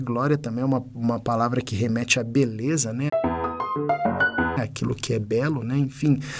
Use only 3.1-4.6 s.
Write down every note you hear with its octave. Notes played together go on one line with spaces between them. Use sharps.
E5
E2
D#6
C6
D3
F5
F#1
F#6
E2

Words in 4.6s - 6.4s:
Aquilo que é belo, né? Enfim,